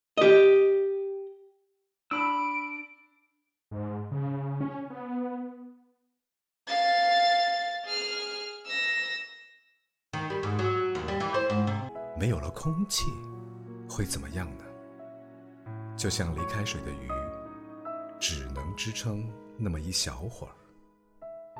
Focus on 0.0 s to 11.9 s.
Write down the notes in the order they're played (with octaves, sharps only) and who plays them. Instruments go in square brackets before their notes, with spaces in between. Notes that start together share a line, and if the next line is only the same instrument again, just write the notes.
[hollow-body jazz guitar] G4 D#5
[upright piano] D4 [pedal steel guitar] B5 E6 [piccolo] D7
[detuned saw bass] G#2
C#3
C#4
B3
[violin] F5 A6
G#4 F6
E6 A#6
[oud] D#3
G3
G#2
F#3
D#2
G3
E3
C5
G#2
C3